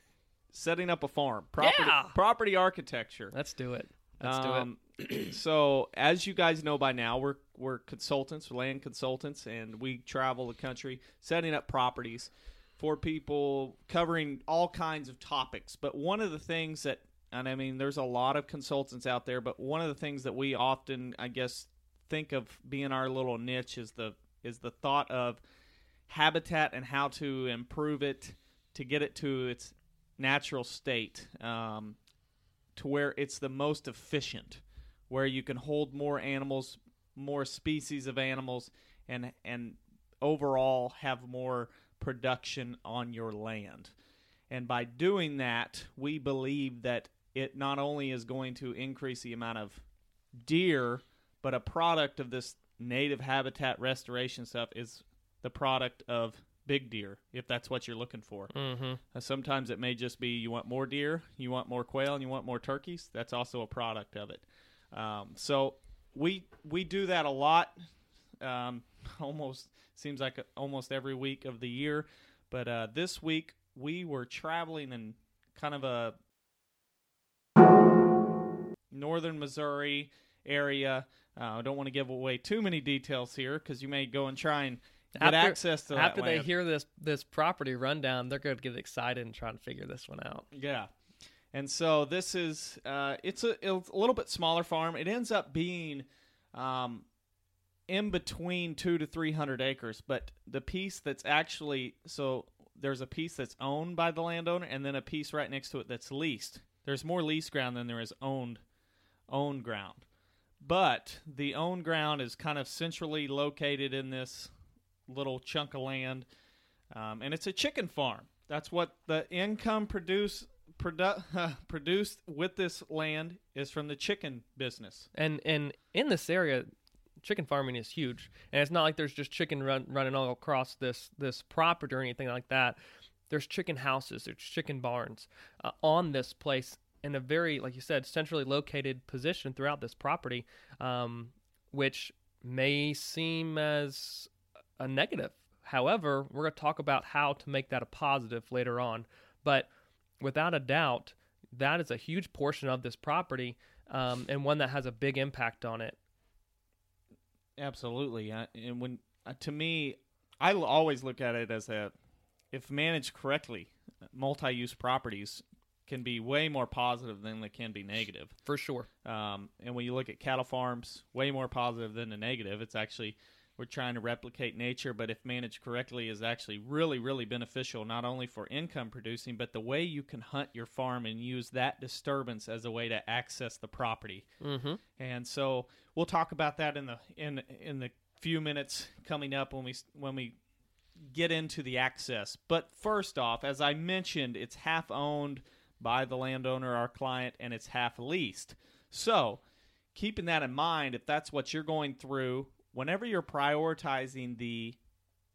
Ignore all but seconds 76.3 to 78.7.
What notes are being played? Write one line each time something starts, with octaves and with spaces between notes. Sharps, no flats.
E3 F3 G#3 A3 F#4